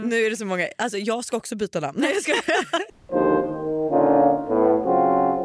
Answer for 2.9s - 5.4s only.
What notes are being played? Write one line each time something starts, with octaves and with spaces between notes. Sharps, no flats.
G#1 D#2 D3 D#3 F3 C5
D#3
A#2 D3 C#4 D#4 F4
A2 B3
C#3 F#3 C4 F4 F#4